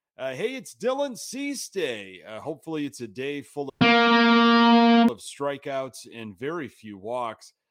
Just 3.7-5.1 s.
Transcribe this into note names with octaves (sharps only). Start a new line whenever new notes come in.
A#3